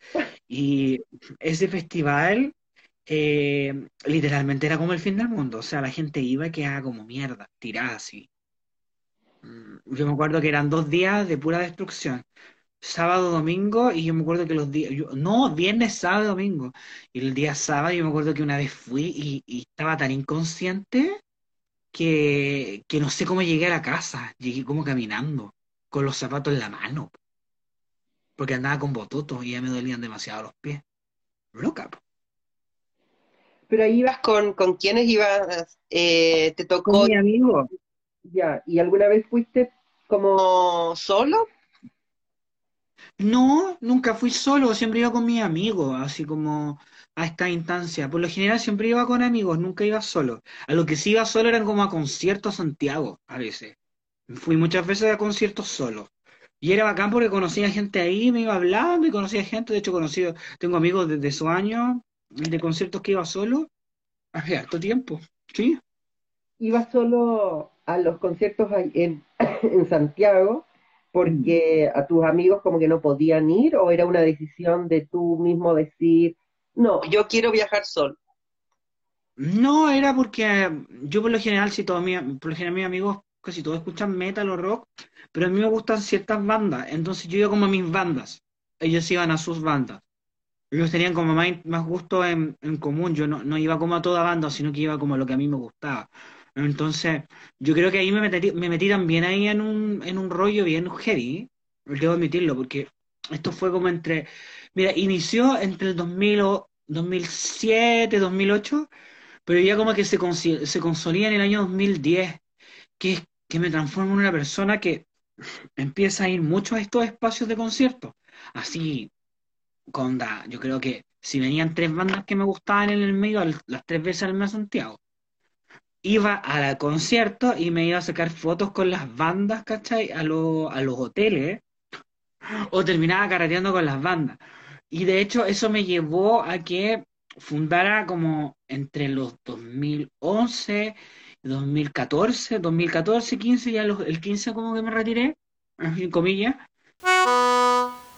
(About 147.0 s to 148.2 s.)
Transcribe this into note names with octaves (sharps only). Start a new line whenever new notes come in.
F#4
B3